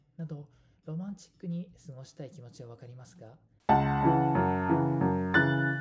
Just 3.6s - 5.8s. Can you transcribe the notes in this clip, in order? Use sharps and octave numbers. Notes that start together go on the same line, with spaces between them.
C#2 F#5 A5
C#3 E3
F#2
C#3 E3
F#2
C#3 E3 F#6 A6